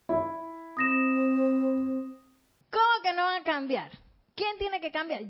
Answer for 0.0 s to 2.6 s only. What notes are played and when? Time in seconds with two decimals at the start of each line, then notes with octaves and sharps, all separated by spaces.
0.09 E4
0.77 C4 D#6 A#6 E7